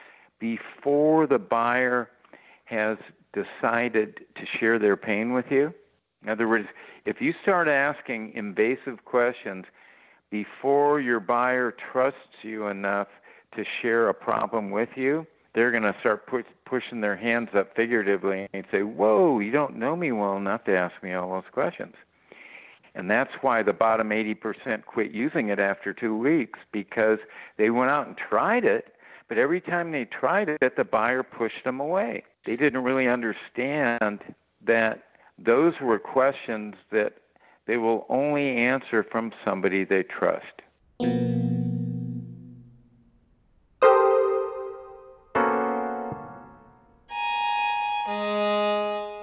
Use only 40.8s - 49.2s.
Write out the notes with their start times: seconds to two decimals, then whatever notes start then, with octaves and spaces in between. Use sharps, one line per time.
41.00 B2 F3 A#3 B3
43.82 G4 A4 A#4 C5 D#6
45.35 A#3 B3 C#4 F#4 A4 C5
47.11 G#5 A#5
48.08 G#3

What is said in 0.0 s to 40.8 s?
before the buyer has decided to share their pain with you? In other words, if you start asking invasive questions before your buyer trusts you enough to share a problem with you, they're going to start push, pushing their hands up figuratively and say, Whoa, you don't know me well enough to ask me all those questions. And that's why the bottom 80% quit using it after two weeks because they went out and tried it, but every time they tried it, the buyer pushed them away. They didn't really understand that those were questions that they will only answer from somebody they trust.